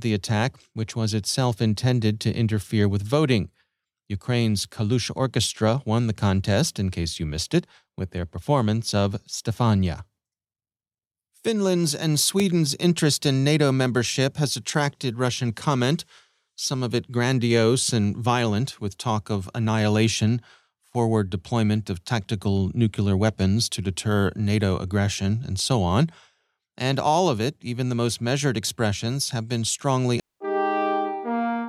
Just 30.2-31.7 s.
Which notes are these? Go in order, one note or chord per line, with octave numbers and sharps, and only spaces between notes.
G#3 D#4 G4
A#3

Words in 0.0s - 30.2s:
the attack, which was itself intended to interfere with voting. Ukraine's Kalush Orchestra won the contest, in case you missed it, with their performance of Stefania. Finland's and Sweden's interest in NATO membership has attracted Russian comment. some of it grandiose and violent, with talk of annihilation, forward deployment of tactical nuclear weapons to deter NATO aggression, and so on. And all of it, even the most measured expressions, have been strongly